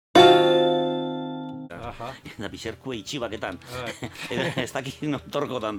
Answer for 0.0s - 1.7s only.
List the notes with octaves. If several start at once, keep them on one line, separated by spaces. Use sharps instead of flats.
D#3 C4 F4 F#4 F5 A5